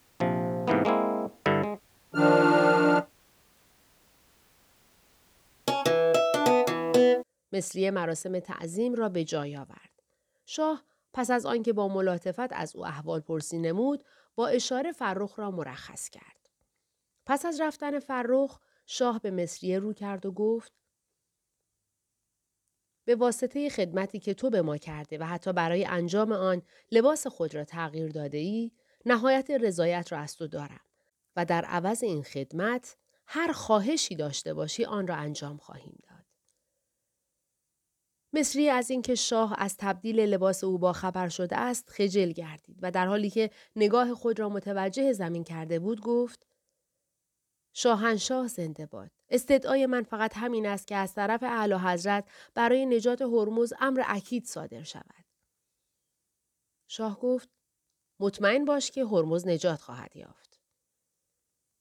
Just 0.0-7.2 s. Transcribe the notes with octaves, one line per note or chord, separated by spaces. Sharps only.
A#1 C3 F3
G#2 C3 E3 A#3 B3
G#3 A#3 C4 E4
G2 D3 E4
G#3
D#3 F3 D4 F6
C#4
E3
E5
D4
B3
E3
B3